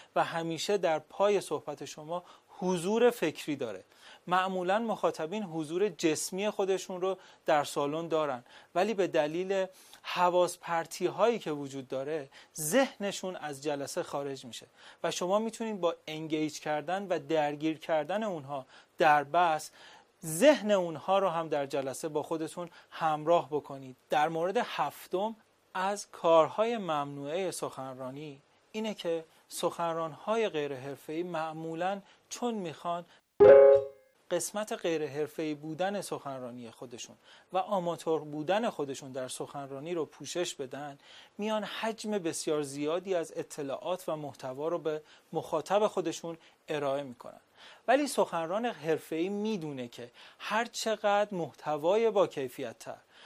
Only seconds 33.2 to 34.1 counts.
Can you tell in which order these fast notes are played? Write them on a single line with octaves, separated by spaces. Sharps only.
G#4 C5 C#5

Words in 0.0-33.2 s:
و همیشه در پای صحبت شما حضور فکری داره. معمولا مخاطبین حضور جسمی خودشون رو در سالن دارن. ولی به دلیل حواس پرتی هایی که وجود داره ذهنشون از جلسه خارج میشه و شما می‌تونید با انگیج کردن و درگیر کردن اونها در بحث ذهن اونها رو هم در جلسه با خودتون همراه بکنید. در مورد هفتم از کارهای ممنوعه سخنرانی اینه که سخنرانهای غیر حرفه‌ای معمولا چون می‌خوان